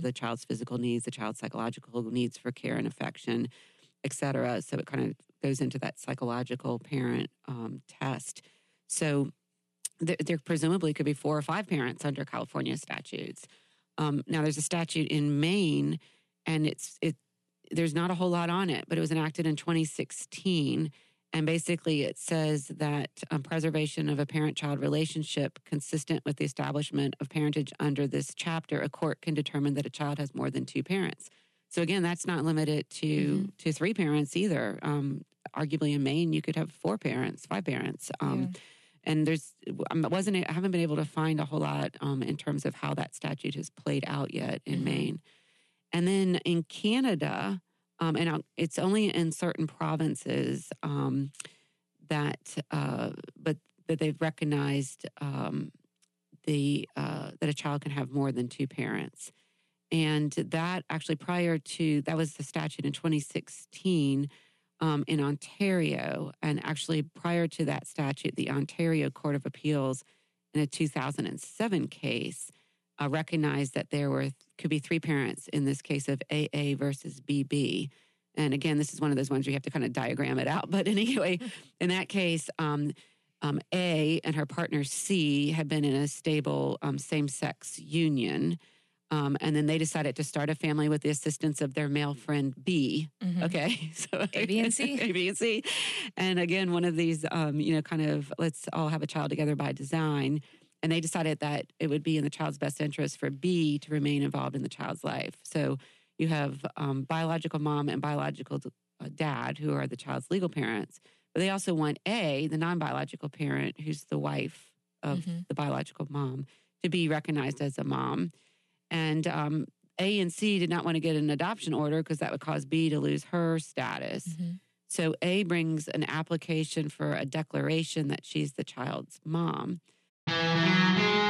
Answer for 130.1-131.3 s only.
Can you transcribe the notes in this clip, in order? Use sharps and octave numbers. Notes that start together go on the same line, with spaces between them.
E3
E3
F#3
G#3